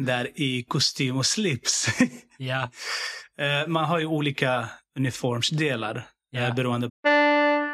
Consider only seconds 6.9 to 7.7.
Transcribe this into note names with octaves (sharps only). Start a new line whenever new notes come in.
D4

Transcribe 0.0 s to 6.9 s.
där i kostym och slips. Ja. Eh, man har ju olika uniformsdelar Ja. eh, beroende